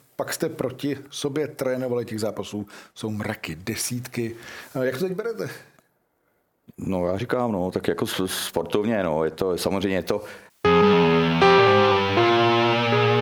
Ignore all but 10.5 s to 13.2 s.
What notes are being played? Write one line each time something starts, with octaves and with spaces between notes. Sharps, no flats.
F2 G#4
G2
F2
E2
F2 G4
A#2
G#2
G2
A#2 F4
G#4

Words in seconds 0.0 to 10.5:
pak jste proti sobě trénovali těch zápasů. Jsou mraky, desítky. Jak to teď berete? No já říkám, no, tak jako sportovně, no, je to, samozřejmě je to,